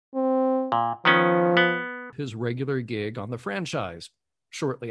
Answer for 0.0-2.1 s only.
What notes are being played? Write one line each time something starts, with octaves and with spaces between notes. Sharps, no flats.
C4
A#2
D#3 F3 B3 C#4
B3